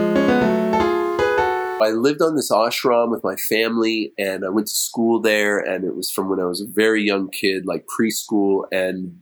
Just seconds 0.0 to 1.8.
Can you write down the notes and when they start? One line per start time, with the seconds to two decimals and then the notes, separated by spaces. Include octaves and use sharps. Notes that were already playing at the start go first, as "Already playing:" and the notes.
Already playing: F3 G#3
0.16 C#4
0.28 B3
0.41 F#3 A3
0.73 A4
0.80 F4 G#4
1.19 G#4 B4
1.38 F#4 A4